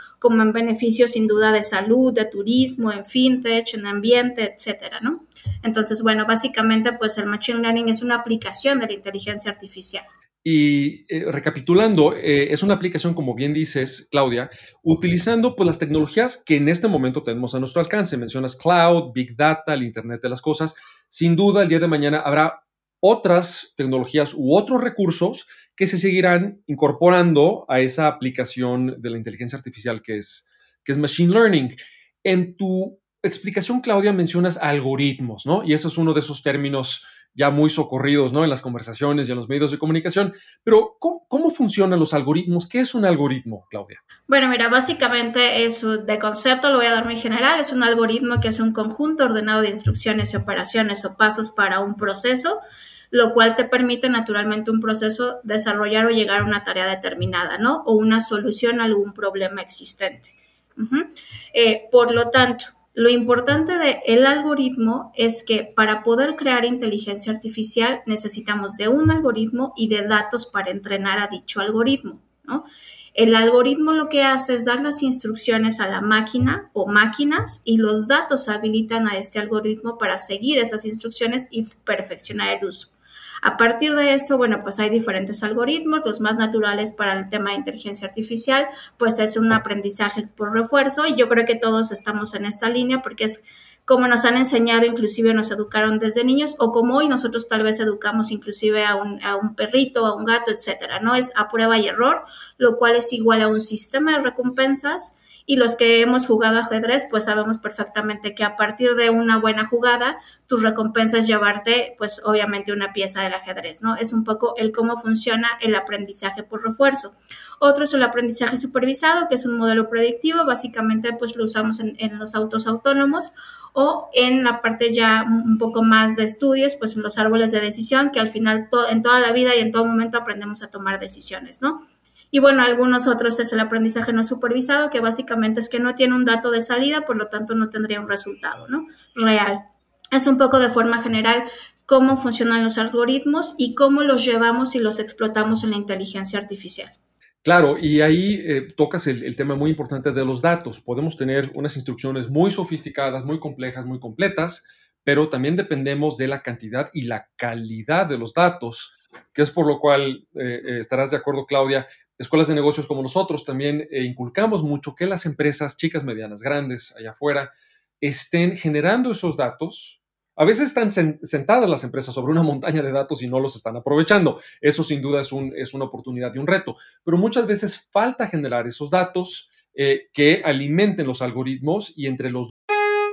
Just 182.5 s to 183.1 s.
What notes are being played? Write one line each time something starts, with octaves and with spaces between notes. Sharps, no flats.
G#4